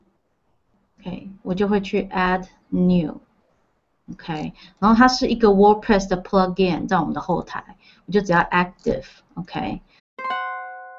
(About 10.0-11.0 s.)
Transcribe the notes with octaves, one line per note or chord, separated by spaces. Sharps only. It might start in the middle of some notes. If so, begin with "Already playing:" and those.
C5
C6
F#5